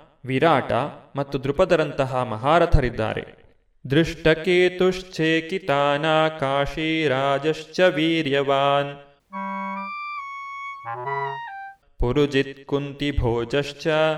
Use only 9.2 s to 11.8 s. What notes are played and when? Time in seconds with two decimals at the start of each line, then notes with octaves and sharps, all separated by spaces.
9.32 G3 C#6
9.76 D6
10.18 C#6
10.85 A#2
10.95 B2
11.05 C#3 B5
11.27 A#5
11.48 G5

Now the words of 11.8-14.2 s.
ಪುರುಜಿತ್ ಕುಂತಿಭೋಜಶ್ಚ